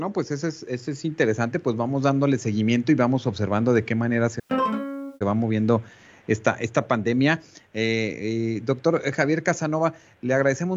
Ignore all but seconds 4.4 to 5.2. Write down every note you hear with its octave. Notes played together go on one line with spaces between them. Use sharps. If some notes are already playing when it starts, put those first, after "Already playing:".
C4
C5
A3
C#4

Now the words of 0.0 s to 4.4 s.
¿no? Pues eso es, es interesante, pues vamos dándole seguimiento y vamos observando de qué manera se